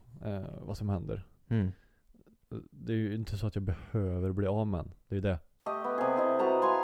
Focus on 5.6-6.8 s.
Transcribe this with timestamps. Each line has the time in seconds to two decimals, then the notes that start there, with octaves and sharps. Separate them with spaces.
5.66 A3 G4 D#5
5.84 B3
5.98 C3 G#4
6.16 C4 E4 D#5
6.39 F#4 B4 A5 A#5
6.62 F5 G#5 A#5 C6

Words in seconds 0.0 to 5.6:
eh, vad som händer. Mm. Det är ju inte så att jag behöver bli av med den. Det är ju det.